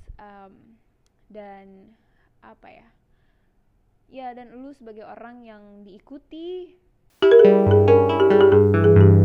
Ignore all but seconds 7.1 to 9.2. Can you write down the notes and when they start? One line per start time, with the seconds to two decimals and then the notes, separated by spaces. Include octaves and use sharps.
7.22 E4 G4
7.31 A#4
7.39 G#4
7.44 G3
7.66 G2 G#4
7.88 C#4 A#4
8.09 E4
8.20 G4
8.30 G3 G#4
8.41 G4
8.52 G2 G#4
8.74 E3
8.84 G#4
8.96 G2 G4